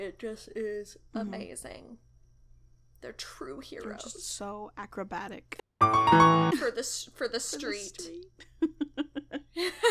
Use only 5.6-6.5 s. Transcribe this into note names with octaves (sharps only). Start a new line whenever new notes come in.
A2 D6
C#6
E3 A#5
C#6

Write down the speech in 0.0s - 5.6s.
it just is Mhm. amazing. They're true They're heroes just so acrobatic.